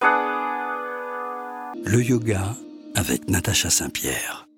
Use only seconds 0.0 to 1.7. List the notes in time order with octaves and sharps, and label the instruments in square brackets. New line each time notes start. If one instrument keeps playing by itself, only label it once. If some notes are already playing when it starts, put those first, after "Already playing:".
[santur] B3 D4 G#4 F#5